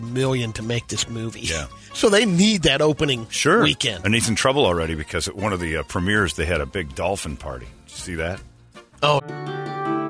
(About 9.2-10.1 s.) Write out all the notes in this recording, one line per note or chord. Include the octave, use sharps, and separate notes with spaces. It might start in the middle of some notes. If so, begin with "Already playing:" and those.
Already playing: D3
F#4
D3 G4
G4
A3 E4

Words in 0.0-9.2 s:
million to make this movie. Yeah. so they need that opening sure. weekend. And he's in trouble already because at one of the uh, premieres they had a big dolphin party. Did you see that? oh